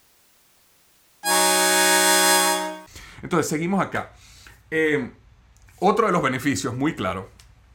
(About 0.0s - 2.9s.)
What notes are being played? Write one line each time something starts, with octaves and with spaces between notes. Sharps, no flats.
F#3 D#4 G#5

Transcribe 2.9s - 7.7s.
Entonces, seguimos acá. Eh, otro de los beneficios, muy claro,